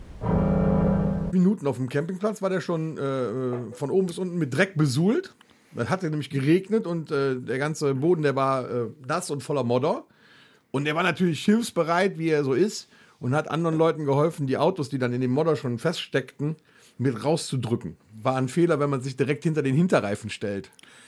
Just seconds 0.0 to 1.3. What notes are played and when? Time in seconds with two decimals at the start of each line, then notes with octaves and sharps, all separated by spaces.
0.22 G1 E2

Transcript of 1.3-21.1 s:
Minuten auf dem Campingplatz, war der schon äh, von oben bis unten mit Dreck besuhlt. Das hatte nämlich geregnet und äh, der ganze Boden, der war äh, nass und voller Modder. Und er war natürlich hilfsbereit, wie er so ist, und hat anderen Leuten geholfen, die Autos, die dann in dem Modder schon feststeckten, mit rauszudrücken. War ein Fehler, wenn man sich direkt hinter den Hinterreifen stellt.